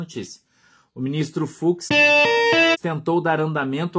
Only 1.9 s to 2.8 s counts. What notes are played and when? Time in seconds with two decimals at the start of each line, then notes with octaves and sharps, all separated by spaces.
1.91 D4
2.25 A#4
2.53 E4